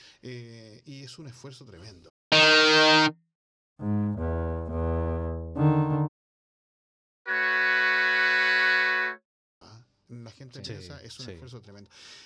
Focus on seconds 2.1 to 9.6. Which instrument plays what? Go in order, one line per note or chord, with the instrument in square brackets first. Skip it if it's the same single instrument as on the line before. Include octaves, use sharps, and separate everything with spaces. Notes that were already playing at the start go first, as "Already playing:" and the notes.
[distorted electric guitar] D#3
[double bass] G#2
E2
E2
D3 D#3
[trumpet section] A3 F#4 B4 C#5